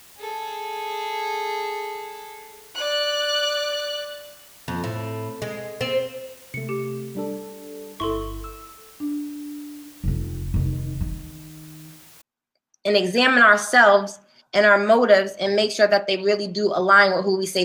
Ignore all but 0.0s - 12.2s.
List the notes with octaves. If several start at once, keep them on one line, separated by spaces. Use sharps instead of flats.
G#4 A4
D5 F#6
F2
A2
G#3
C4
C3 A3 C#7
G4
G3 D4 A4
G1 E4 A4 C6 C#6
E6
D4
F1 F2
F1 D#3
D#3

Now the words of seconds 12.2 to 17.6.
and examine ourselves and our motives and make sure that they really do align with who we say